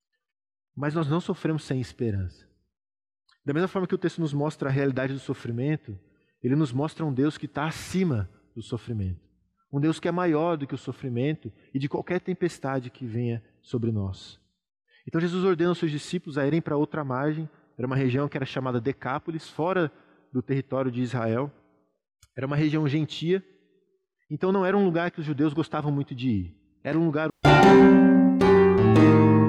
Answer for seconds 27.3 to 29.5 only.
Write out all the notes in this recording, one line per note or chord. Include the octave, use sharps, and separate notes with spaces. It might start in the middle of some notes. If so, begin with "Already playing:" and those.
D3 F#4 D5 F5 G5 A5
F#3 G3 C4
F#2 G4
A2
D#3 D#4